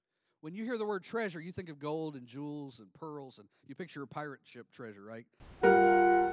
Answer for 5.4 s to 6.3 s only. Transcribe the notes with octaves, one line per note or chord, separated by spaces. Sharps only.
G3 F4 A#4 F#5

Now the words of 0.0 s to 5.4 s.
When you hear the word treasure, you think of gold and jewels and pearls, and you picture a pirate ship treasure, right?